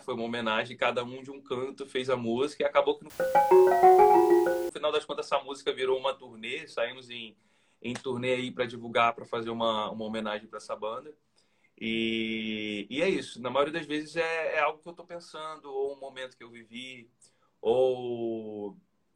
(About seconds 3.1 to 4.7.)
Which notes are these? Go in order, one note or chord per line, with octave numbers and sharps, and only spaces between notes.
C5
C#5 G#5
F#4 A#5
C#5 F5
F#4 F#5
G#4 G#5
G#5
F4 A#5
F4
C5